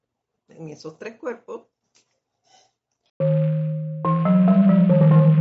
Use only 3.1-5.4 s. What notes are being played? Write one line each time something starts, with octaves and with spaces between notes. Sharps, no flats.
D#3
E3
F#3
G3
F3
D#3
D#3
E3